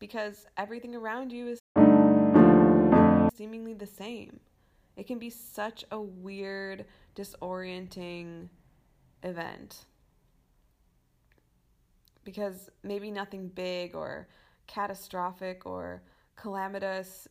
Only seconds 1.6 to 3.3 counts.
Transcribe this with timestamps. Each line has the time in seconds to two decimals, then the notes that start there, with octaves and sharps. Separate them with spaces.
1.76 G2 D3 A3 D#4
2.34 D#2 D3 F3 A3
2.92 F2 D3 A3